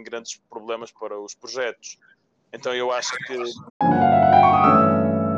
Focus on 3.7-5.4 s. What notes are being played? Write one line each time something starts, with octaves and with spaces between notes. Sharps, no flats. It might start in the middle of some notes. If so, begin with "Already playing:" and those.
G2 D3 F3 A#3 C#4 G#5
F#5
F5
E5
F#5
G5
C#6
D#6
G2 E3 A3 C#4 E6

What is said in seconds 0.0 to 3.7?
grandes problemas para os projetos. Então eu acho que,